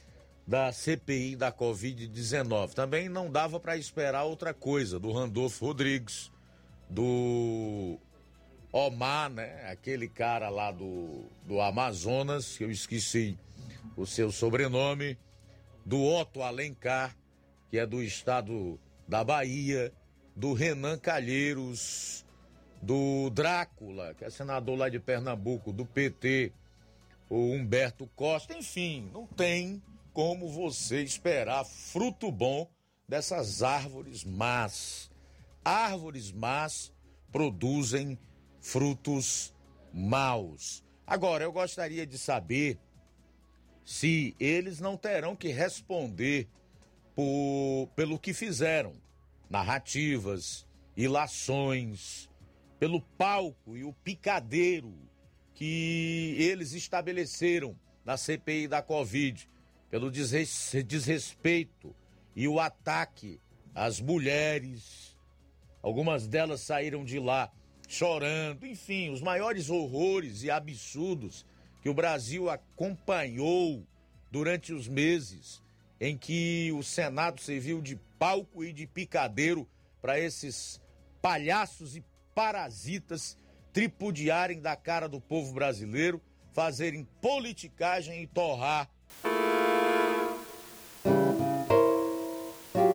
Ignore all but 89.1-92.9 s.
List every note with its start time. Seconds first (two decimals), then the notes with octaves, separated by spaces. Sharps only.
89.25 A3 A#3 E4 F4 G#4
91.05 C#3 E3 G3
91.39 C#3
91.70 E4 A#4 C5 C#5
92.75 F#3 F4 G4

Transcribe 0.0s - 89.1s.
da CPI da Covid-19. Também não dava para esperar outra coisa do Randolfo Rodrigues, do Omar, né? Aquele cara lá do, do Amazonas, que eu esqueci o seu sobrenome, do Otto Alencar, que é do estado da Bahia, do Renan Calheiros, do Drácula, que é senador lá de Pernambuco, do PT, o Humberto Costa, enfim, não tem como você esperar fruto bom dessas árvores más. Árvores más produzem frutos maus. Agora, eu gostaria de saber se eles não terão que responder por, pelo que fizeram, narrativas, ilações, pelo palco e o picadeiro que eles estabeleceram na CPI da Covid, pelo desrespeito e o ataque às mulheres. Algumas delas saíram de lá chorando, enfim, os maiores horrores e absurdos que o Brasil acompanhou durante os meses em que o Senado serviu de palco e de picadeiro para esses palhaços e parasitas tripudiarem da cara do povo brasileiro, fazerem politicagem e torrar